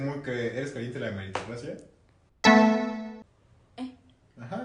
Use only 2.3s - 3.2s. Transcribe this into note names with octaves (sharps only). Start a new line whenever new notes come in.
A3 B3 A4 E5